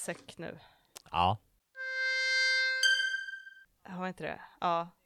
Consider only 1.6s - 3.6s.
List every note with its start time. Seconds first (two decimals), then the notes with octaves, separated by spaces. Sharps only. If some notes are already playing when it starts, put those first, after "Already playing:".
1.77 C5
2.83 G6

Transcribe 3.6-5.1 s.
Har vi inte det? Ja.